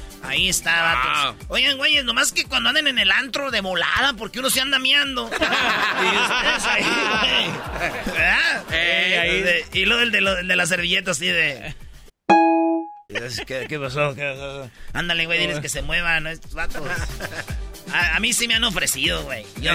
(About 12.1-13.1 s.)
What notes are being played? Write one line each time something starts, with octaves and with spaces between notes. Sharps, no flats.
E4 G#5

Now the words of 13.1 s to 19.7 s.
¿Qué, pasó? ¿Qué pasó? Ándale, güey, diles que se muevan, Estos vatos. A, mí sí me han ofrecido, güey.